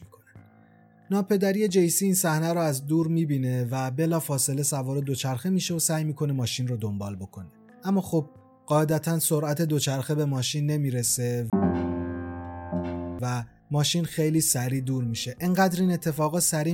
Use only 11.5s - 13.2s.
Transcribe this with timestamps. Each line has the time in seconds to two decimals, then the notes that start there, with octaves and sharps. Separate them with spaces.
11.53 G2
11.62 F2
12.72 F2